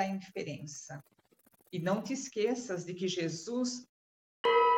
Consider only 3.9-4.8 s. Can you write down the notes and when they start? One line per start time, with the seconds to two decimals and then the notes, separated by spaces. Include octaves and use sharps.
4.45 A#4 B5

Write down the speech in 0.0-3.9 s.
indiferença. E não te esqueças de que Jesus